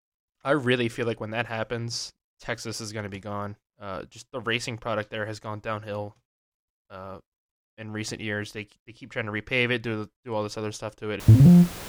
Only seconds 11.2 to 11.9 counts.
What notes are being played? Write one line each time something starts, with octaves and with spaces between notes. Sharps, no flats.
A2
C4
C#3
F3